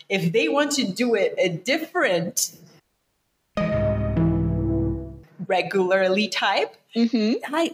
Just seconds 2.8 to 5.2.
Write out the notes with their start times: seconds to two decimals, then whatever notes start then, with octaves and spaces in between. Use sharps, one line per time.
3.57 E3 G#3 D#5
3.72 C2 G#2 C3
4.17 E3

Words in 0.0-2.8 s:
if they want to do it a different